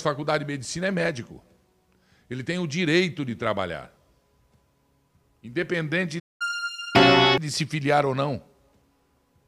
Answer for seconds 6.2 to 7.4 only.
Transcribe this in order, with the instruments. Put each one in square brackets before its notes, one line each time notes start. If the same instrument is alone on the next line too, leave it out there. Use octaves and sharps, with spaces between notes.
[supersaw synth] F6
[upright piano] B1 F5 [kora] C3 [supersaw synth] C#4 A5 [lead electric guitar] F#4